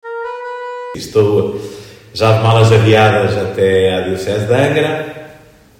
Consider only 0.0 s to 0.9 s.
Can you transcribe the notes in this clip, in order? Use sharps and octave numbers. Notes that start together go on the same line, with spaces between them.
A#4
B4
B4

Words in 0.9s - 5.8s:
Estou já de malas aviadas até à Diocese de Angra